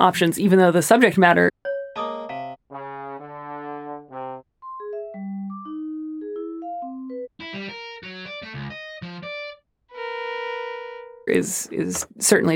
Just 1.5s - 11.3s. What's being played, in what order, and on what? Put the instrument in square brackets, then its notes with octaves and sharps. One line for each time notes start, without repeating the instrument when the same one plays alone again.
[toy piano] C#5
[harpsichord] G#3 A#3 [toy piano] A5 D6 D#6
[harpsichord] C3 [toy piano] F5
[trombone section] C#3
D3
C3
[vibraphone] C6
G#4
E5
G3
D6
D#4
G#4
E4
F5
C4
B4
[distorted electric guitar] E4
G3
A#4
F#3
D5
A3
C#2
D#5
F3
D5
[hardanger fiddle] A#4 B4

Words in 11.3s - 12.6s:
is is certainly